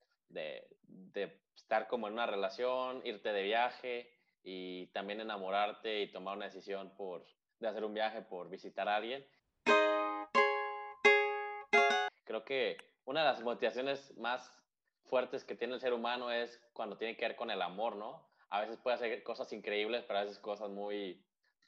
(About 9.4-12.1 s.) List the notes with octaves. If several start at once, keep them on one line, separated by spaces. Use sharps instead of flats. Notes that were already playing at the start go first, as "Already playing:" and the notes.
D#4 G#4 C5 D#5
G#4 C#5 C6
G#4 C#5
G#4 C#5 F5
F#5